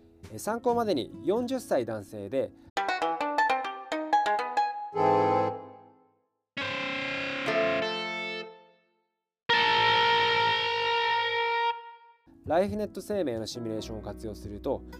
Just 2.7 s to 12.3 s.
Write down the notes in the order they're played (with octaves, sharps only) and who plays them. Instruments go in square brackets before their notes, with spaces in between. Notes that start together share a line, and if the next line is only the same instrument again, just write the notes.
[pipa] G3
F#4
E3
D4
A5
C4
G4
D#4
G#5
G#3
B3
G#5
[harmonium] G#2 E3 C4 G#4 A4
[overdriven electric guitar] C#4 C5
[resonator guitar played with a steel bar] F3 A3
[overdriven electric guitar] A4
[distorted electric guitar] A#4 A5